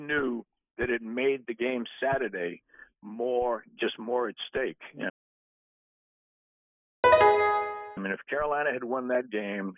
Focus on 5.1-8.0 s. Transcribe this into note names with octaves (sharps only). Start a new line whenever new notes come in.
B4
D#5
G#4